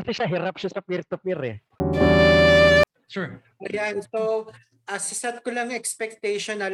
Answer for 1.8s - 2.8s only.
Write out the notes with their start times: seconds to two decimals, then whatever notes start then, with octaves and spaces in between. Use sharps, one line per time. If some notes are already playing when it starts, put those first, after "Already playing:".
Already playing: E2 D3 G3 C#4 F#4
2.00 E2 D3 G3 C#4 F#4 D5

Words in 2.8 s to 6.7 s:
Sure. Ayan, so uh, set ko lang expectation na